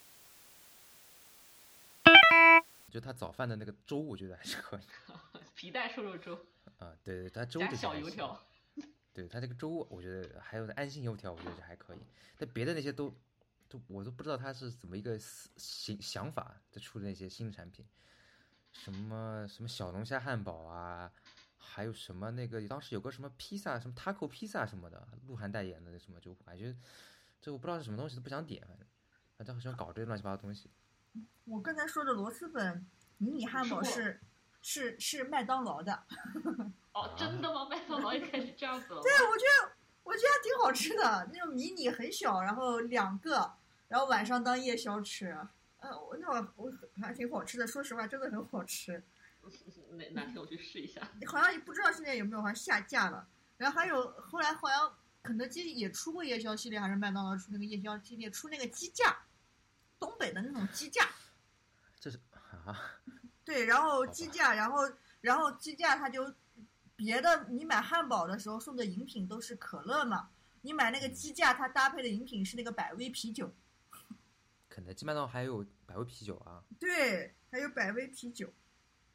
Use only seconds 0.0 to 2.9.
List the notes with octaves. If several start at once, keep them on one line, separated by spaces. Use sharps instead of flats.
E4
G5
E5
E4